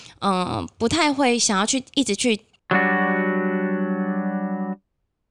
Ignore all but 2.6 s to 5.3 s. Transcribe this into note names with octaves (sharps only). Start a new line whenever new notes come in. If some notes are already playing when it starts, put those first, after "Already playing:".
F#3 G3 D4 F#4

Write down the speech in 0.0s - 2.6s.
嗯，不太会想要去一直去。